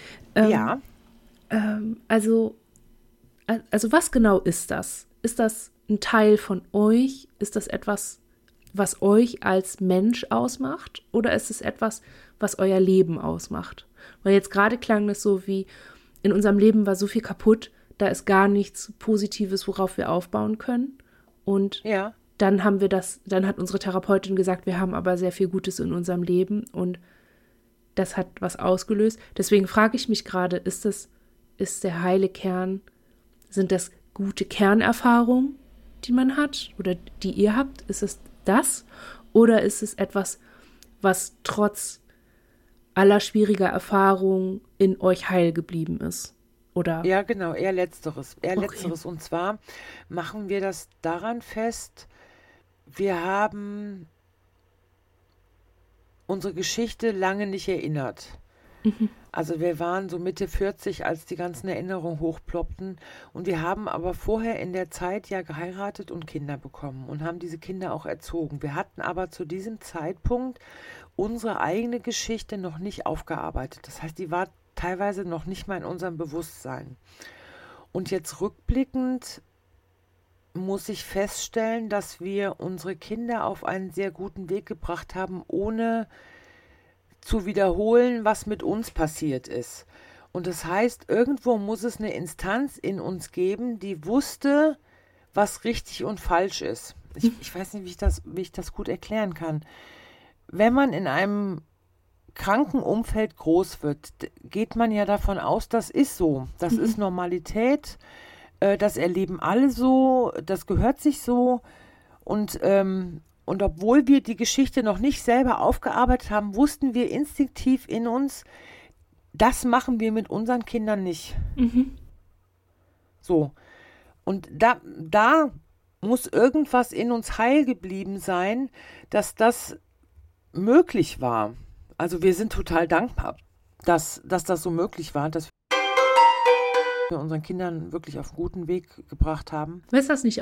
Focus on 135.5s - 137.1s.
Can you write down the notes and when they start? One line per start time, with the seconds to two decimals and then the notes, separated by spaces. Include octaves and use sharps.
135.71 G4 C5 G5
135.97 C5 E6
136.16 A#5 B5
136.46 B4 G5
136.74 B4 G6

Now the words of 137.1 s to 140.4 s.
wir unseren Kindern wirklich auf guten Weg gebracht haben. Ist das nicht